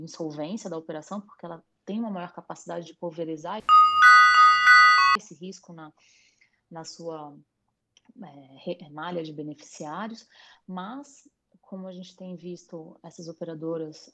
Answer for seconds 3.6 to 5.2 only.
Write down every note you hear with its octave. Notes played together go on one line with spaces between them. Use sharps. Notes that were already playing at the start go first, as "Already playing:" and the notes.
D#6
F#6 B6
D#6
F#6 B6
C#6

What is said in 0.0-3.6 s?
insolvência da operação, porque ela tem uma maior capacidade de pulverizar